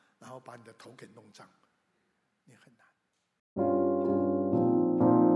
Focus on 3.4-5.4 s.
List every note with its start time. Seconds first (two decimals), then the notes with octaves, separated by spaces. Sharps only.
3.56 G2 G3 C#4 F4
4.04 G2 G3 C#4 F4
4.52 A#2 F3 C4 D#4
5.00 A#2 F3 C4 D#4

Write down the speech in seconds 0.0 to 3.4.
然后把你的头给弄脏，你很难。